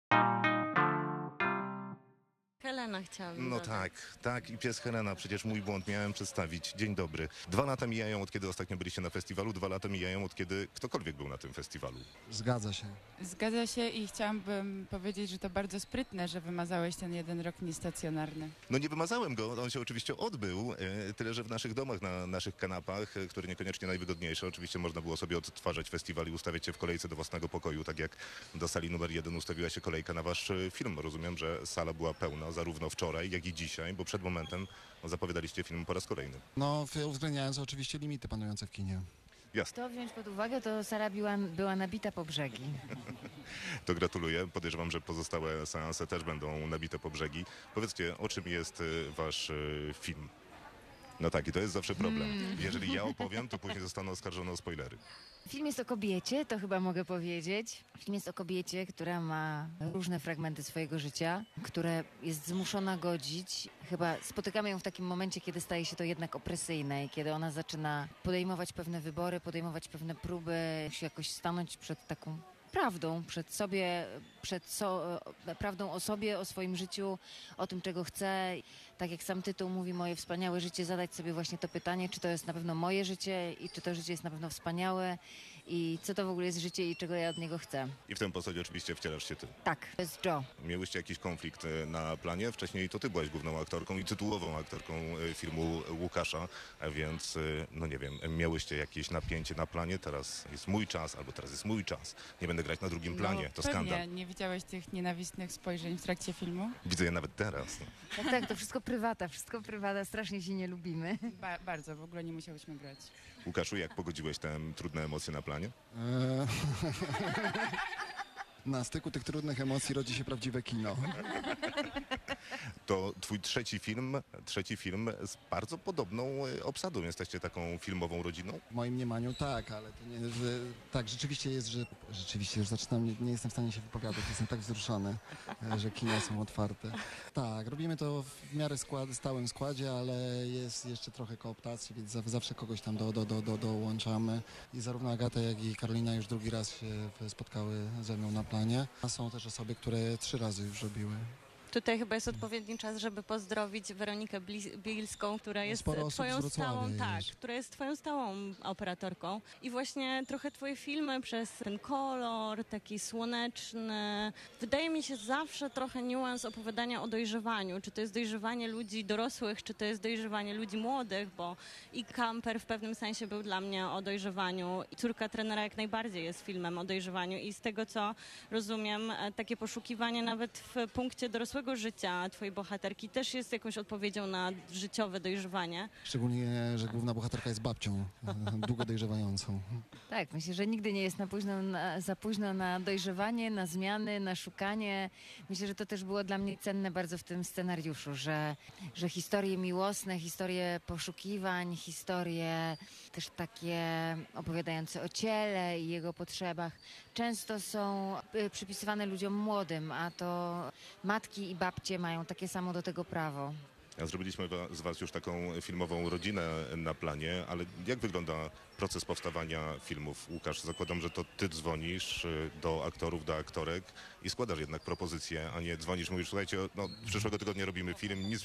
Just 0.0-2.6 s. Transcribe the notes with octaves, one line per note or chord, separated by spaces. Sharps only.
A#2 G3 D#4
D#4
D3 F3 A3
C3 G3 F4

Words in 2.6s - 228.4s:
Helena chciałam No tak, tak i pies Helena, przecież mój błąd, miałem przedstawić. Dzień dobry. Dwa lata mijają od kiedy ostatnio byliście na festiwalu, dwa lata mijają od kiedy ktokolwiek był na tym festiwalu. Zgadza się. Zgadza się i chciałabym powiedzieć, że to bardzo sprytne, że wymazałeś ten jeden rok niestacjonarny. No nie wymazałem go, on się oczywiście odbył, e, tyle że w naszych domach, na naszych kanapach, e, które niekoniecznie najwygodniejsze. Oczywiście można było sobie odtwarzać festiwal i ustawiać się w kolejce do własnego pokoju, tak jak do sali numer jeden ustawiła się kolejka na wasz e, film. Rozumiem, że sala była pełna zarówno wczoraj, jak i dzisiaj, bo przed momentem zapowiadaliście film po raz kolejny. No, uwzględniając oczywiście limity panujące w kinie. Jasne, To wziąć pod uwagę, to Sara była, była nabita po brzegi. to gratuluję. Podejrzewam, że pozostałe seanse też będą nabite po brzegi. Powiedzcie, o czym jest e, wasz e, film? No tak, i to jest zawsze problem. Jeżeli ja opowiem, to później zostanę oskarżony o spoilery. Film jest o kobiecie, to chyba mogę powiedzieć. Film jest o kobiecie, która ma różne fragmenty swojego życia, które jest zmuszona godzić. Chyba spotykamy ją w takim momencie, kiedy staje się to jednak opresyjne i kiedy ona zaczyna podejmować pewne wybory, podejmować pewne próby, się jakoś stanąć przed taką prawdą, przed sobie, przed so, prawdą o sobie, o swoim życiu, o tym, czego chce. Tak jak sam tytuł mówi, moje wspaniałe życie, zadać sobie właśnie to pytanie, czy to jest na pewno moje życie i czy to życie jest na pewno wspaniałe i co to w ogóle jest życie i czego ja od niego chcę. I w tym posadzie oczywiście wcielasz się ty. Tak, to jest Joe. Miałyście jakiś konflikt e, na planie? Wcześniej to ty byłaś główną aktorką i tytułową aktorką e, filmu Łukasza, więc, e, no nie wiem, miałyście jakieś napięcie na planie? Teraz jest mój czas, albo teraz jest mój czas. Nie będę grać na drugim planie. No, To pewnie. skandal. Nie widziałeś tych nienawistnych spojrzeń w trakcie filmu? Widzę je nawet teraz. No. Tak, tak, to wszystko prywata, wszystko prywata, strasznie się nie lubimy. Ba bardzo, w ogóle nie musiałyśmy grać. Łukaszu, jak pogodziłeś te trudne emocje na planie? Eee, Na styku tych trudnych emocji rodzi się prawdziwe kino. To twój trzeci film, trzeci film z bardzo podobną e, obsadą. Jesteście taką filmową rodziną? W moim mniemaniu tak, ale to nie, że, tak, rzeczywiście jest, że rzeczywiście już zaczynam, nie, nie jestem w stanie się wypowiadać, jestem tak wzruszony, e, że kina są otwarte. Tak, robimy to w miarę skład, stałym składzie, ale jest jeszcze trochę kooptacji, więc za- zawsze kogoś tam do, do, do, do, dołączamy. I zarówno Agata, jak i Karolina już drugi raz się spotkały ze mną na planie. A są też osoby, które trzy razy już robiły. Tutaj chyba jest odpowiedni czas, żeby pozdrowić Weronikę Bielską, która jest Sporo twoją stałą, tak, jest. która jest twoją stałą operatorką. I właśnie trochę twoje filmy przez ten kolor, taki słoneczny. Wydaje mi się zawsze trochę niuans opowiadania o dojrzewaniu. Czy to jest dojrzewanie ludzi dorosłych, czy to jest dojrzewanie ludzi młodych, bo i Camper w pewnym sensie był dla mnie o dojrzewaniu. I Córka trenera jak najbardziej jest filmem o dojrzewaniu. I z tego, co rozumiem, e, takie poszukiwanie nawet w punkcie dorosłego życia twojej bohaterki też jest jakąś odpowiedzią na życiowe dojrzewanie. Szczególnie, że główna bohaterka jest babcią, e, długo dojrzewającą. Tak, myślę, że nigdy nie jest na późno, na, za późno na dojrzewanie, na zmiany, na szukanie. Myślę, że to też było dla mnie cenne bardzo w tym scenariuszu, że, że historie miłosne, historie poszukiwań, historie też takie opowiadające o ciele i jego potrzebach, często są y, przypisywane ludziom młodym, a to matki i babcie mają takie samo do tego prawo. Zrobiliśmy z Was już taką filmową rodzinę na planie, ale jak wygląda proces powstawania filmów? Łukasz, zakładam, że to Ty dzwonisz y, do aktorów, do aktorek i składasz jednak propozycje, a nie dzwonisz, mówisz, słuchajcie, no, przyszłego tygodnia robimy film, nic